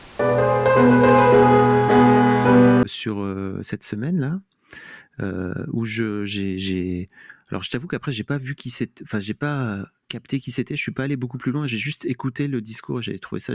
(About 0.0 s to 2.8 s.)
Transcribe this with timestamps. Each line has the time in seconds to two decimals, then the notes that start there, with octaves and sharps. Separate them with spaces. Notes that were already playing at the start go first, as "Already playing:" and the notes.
0.19 B2 G#3 B3 B4 D5
0.38 G#4 C5
0.66 C5
0.76 B2 G#3 B3 B4
0.90 B4
1.03 G#4 C5
1.18 B4
1.32 B2 G#3 B3 G#4
1.88 B2 G#3 B3
2.44 B2 G3 B3 B4